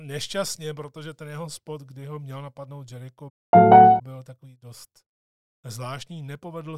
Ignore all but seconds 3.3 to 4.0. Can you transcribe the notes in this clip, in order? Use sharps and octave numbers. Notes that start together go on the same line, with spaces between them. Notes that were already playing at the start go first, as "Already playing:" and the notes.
A2 F#3 A3 F5
F#5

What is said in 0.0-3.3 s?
nešťastně, protože ten jeho spot, kdy ho měl napadnout Jericho,